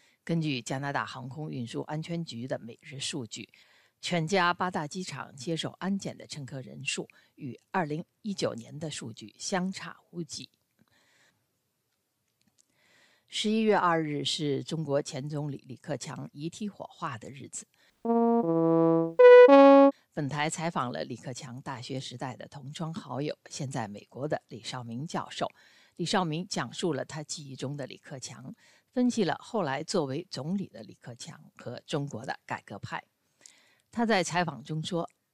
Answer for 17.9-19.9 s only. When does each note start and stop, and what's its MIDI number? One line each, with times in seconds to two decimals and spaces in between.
18.05 18.40 58
18.43 19.08 52
19.19 19.48 71
19.48 19.88 61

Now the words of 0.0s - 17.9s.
根据加拿大航空运输安全局的每日数据，全加八大机场接受安检的乘客人数 与2019年的数据相差无几。十一月二日是中国前总理李克强遗体火化的日子。